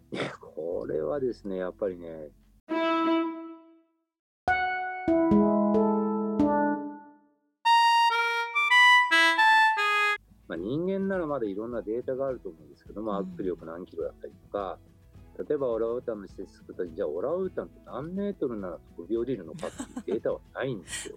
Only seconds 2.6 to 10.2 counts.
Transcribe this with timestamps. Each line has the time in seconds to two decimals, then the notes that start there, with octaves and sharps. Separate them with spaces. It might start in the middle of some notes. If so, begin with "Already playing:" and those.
2.72 E4
4.48 F#5
5.08 E4
5.31 G#3
5.74 A4
6.40 D4
7.65 A#5
8.11 A#4
8.55 D6
8.70 B5
9.11 E4
9.38 A5
9.77 G#4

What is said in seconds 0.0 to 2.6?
これはですね、やっぱりね、